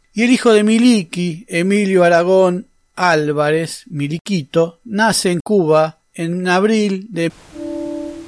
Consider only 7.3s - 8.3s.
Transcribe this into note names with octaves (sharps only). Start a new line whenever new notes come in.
D4 E4